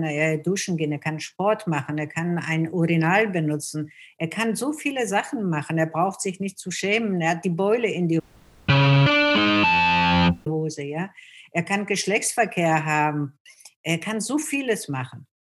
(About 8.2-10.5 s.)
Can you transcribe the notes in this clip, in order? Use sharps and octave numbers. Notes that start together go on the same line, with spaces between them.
C#3
D4 D5
G#3 D#4
F2 A5